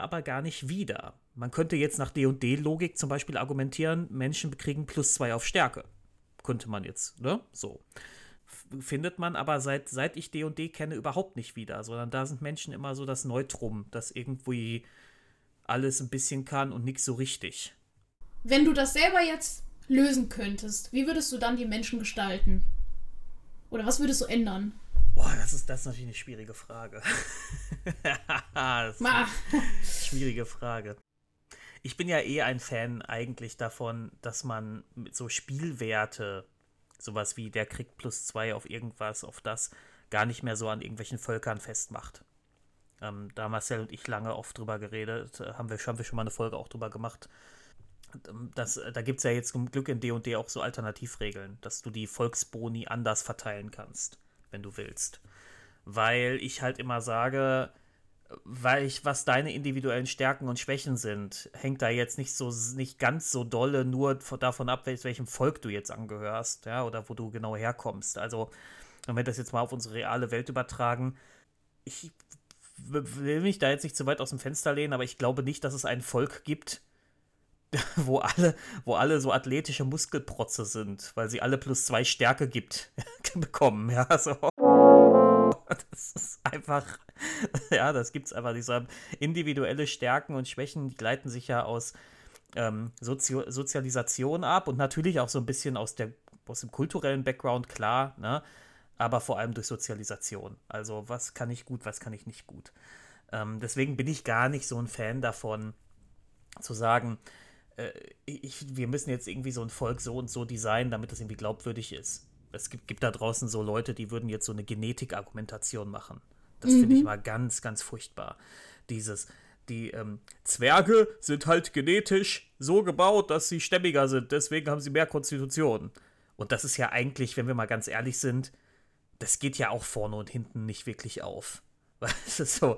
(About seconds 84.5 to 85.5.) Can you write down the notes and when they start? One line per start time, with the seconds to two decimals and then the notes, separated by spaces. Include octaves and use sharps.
84.61 A#2 F3 A3 B3 C#4
85.11 C4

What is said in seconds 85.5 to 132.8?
das ist einfach, ja, das gibt's einfach. Diese individuelle Stärken und Schwächen, die gleiten sich ja aus ähm, Sozio Sozialisation ab und natürlich auch so ein bisschen aus, der, aus dem kulturellen Background, klar, ne? aber vor allem durch Sozialisation. Also, was kann ich gut, was kann ich nicht gut. Ähm, deswegen bin ich gar nicht so ein Fan davon, zu sagen, äh, ich, wir müssen jetzt irgendwie so ein Volk so und so designen, damit das irgendwie glaubwürdig ist. Es gibt, gibt da draußen so Leute, die würden jetzt so eine Genetik-Argumentation machen. Das mhm. finde ich mal ganz, ganz furchtbar. Dieses, die ähm, Zwerge sind halt genetisch so gebaut, dass sie stämmiger sind, deswegen haben sie mehr Konstitution. Und das ist ja eigentlich, wenn wir mal ganz ehrlich sind, das geht ja auch vorne und hinten nicht wirklich auf. Das ist so,